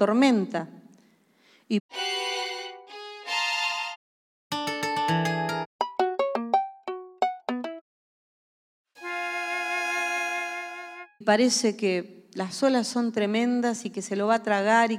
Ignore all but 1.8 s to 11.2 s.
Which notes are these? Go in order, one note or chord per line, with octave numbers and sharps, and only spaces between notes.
F#4 G4 B4 F#5 F#6 C7
G#4
F5 A5 A#5 C6 D#6 F6
D4
A4
A4
D4
E3
G#4
A#4
B5
F#4
C#5
A#3
G5
F#4
F#5
B3
E4
F4 F5 G#5